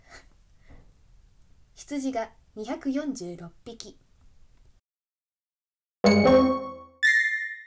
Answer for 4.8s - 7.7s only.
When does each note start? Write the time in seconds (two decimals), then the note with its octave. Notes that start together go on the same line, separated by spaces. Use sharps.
6.04 G2 G#3 C#7
6.24 E2 C4 C#6
7.03 A6 A#6 C7